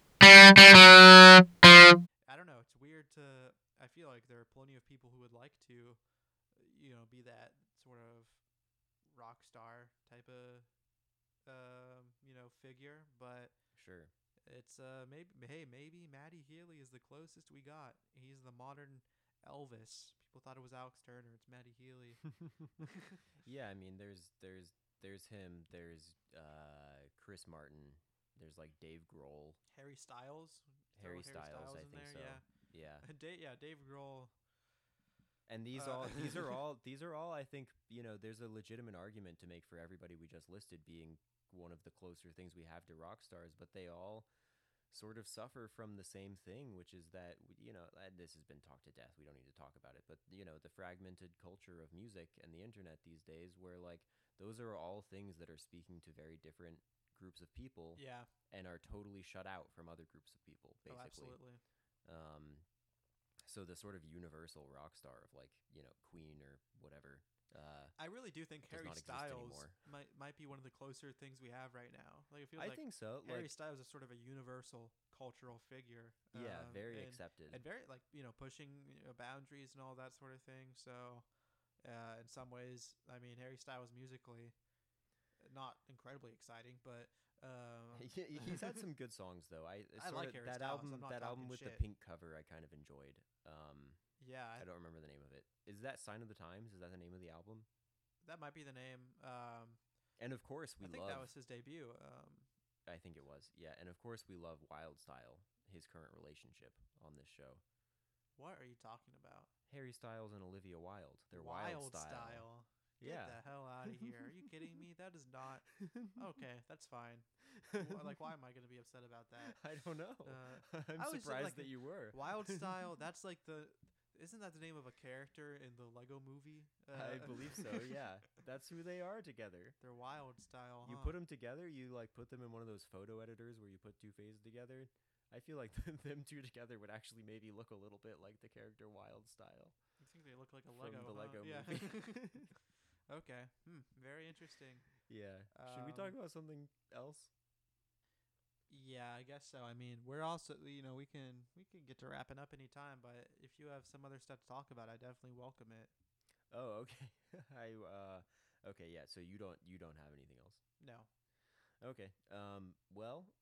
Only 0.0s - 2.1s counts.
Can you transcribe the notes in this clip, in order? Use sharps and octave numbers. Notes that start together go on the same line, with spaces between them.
G3
G3
F#3
F3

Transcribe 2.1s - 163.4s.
i don't know it's weird to i feel like there are plenty of people who would like to you know be that sort of rock star type of um you know figure but Sure. it's uh maybe hey maybe matty healy is the closest we got he's the modern elvis people thought it was alex turner it's matty healy yeah, I mean, there's there's there's him. There's uh Chris Martin. There's like Dave Grohl, harry styles Harry Styles. I think there, so. yeah Yeah. Da- yeah dave grohl And these Uh, all these are all these are all I think you know there's a legitimate argument to make for everybody we just listed being one of the closer things we have to rock stars, but they all sort of suffer from the same thing, which is that you know this has been talked to death. We don't need to talk about it, but you know the fragmented culture of music and the internet these days, where like those are all things that are speaking to very different groups of people Yeah. and are totally shut out from other groups of people, Oh, basically. absolutely. Um, so the sort of universal rock star of like you know Queen or whatever. Uh, I really do think Harry Styles might might be one of the closer things we have right now. Like it feels I like think so. Harry Like, Styles is sort of a universal cultural figure. yeah, um, very and, accepted. and very like you know pushing you know, boundaries and all that sort of thing. So, uh, in some ways, I mean Harry Styles musically, not incredibly exciting, but um, He- He's had some good songs though. I, I like of- that Styles, album. That album with shit. the pink cover, I kind of enjoyed. Um, yeah, I don't remember the name of it. Is that Sign of the Times? Is that the name of the album? that might be the name. Um, And of course, we I think love. that was his debut. Um, I think it was. Yeah, and of course, we love Wild Style, his current relationship on this show. what are you talking about? Harry Styles and Olivia Wilde. They're Wild, Style. Get Yeah. the hell out of here. Are you kidding me? That is not. Okay, that's fine. Like, why am I going to be upset about that? I don't know. Uh, I'm I surprised like, that you were. Wild Style, that's like the. Isn't that the name of a character in the Lego movie? I Uh, believe so. Yeah, that's who they are together. They're Wild Style. You huh? put them together. You like put them in one of those photo editors where you put two phases together. I feel like them two together would actually maybe look a little bit like the character Wild Style You think they look like a Lego. from the huh? Lego yeah. movie. okay. Hmm. Very interesting. yeah. Should we talk Um, about something else? Yeah, I guess so. I mean, we're also you know we can we can get to wrapping up anytime, but if you have some other stuff to talk about, I definitely welcome it. Oh, okay. I uh, okay. Yeah. So you don't you don't have anything else. No. Okay. Um. Well.